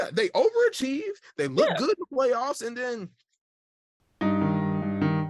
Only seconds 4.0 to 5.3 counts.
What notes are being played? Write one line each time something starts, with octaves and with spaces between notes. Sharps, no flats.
G2 D#4
D#3
G2
G2
D#3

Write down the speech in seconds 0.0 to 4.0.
they overachieve. They look Yeah. good in the playoffs, and then